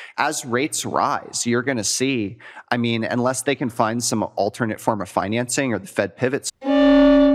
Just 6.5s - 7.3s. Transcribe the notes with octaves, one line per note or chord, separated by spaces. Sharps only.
C#4 D5